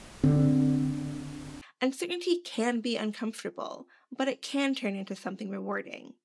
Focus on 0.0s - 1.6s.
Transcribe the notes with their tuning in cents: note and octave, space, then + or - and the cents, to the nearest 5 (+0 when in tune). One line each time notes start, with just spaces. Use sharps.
D3 +0 C4 -10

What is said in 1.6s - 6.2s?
Uncertainty can be uncomfortable, but it can turn into something rewarding.